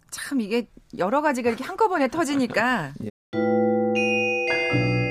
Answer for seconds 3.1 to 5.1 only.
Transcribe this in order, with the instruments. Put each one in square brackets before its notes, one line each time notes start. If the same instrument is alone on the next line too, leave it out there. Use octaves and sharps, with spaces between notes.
[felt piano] A2 [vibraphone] F4 B4 G5
[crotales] D#7 F7
[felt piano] E5 G#6 [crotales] C7 F7
[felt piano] B1 D4 E6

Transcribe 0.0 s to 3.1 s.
참 이게 여러 가지가 이렇게 한꺼번에 터지니까 예.